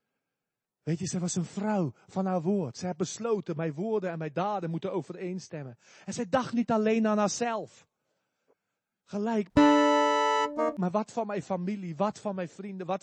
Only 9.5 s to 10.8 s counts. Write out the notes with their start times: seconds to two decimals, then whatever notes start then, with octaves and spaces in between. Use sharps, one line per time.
9.57 D4 A4 B5
10.58 A#3 D#4